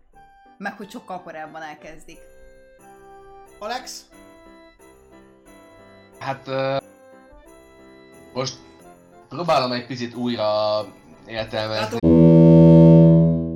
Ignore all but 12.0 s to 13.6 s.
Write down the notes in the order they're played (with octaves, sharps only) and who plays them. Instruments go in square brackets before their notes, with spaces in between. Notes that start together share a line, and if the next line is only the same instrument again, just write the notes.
[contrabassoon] E2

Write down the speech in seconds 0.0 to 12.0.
meg hogy sokkal korábban elkezdik. Alex? Hát ö, most próbálom egy picit újra értelmezni